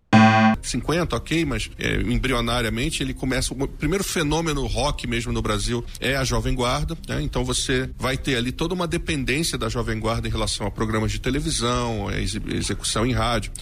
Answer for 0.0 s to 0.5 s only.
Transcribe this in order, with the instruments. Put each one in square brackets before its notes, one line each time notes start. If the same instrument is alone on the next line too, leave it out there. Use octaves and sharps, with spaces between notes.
[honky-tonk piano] A2